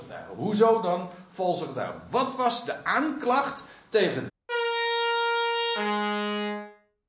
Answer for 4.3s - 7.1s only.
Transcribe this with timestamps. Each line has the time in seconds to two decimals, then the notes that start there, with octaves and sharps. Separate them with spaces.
4.51 A#4
5.75 G#3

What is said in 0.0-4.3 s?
getuigen. Hoezo dan valse getuigen? Wat was de aanklacht tegen